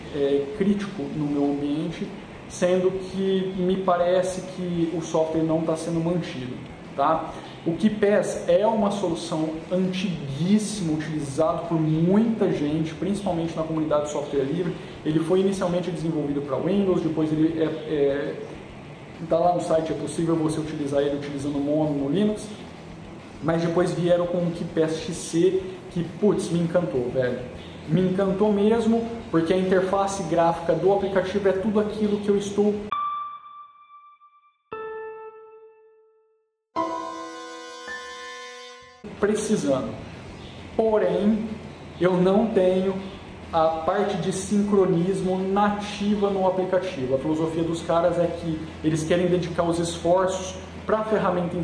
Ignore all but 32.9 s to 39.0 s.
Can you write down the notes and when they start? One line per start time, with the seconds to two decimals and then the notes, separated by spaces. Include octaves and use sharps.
32.92 D6
34.73 A4
36.76 B3 E4 B4 C5 B5 C6
37.88 A6